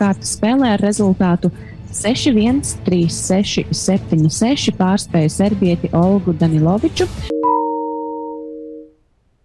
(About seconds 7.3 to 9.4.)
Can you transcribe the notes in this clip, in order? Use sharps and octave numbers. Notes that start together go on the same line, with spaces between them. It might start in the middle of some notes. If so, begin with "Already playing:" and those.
Already playing: D#4 A#4 C#5
B5
A#5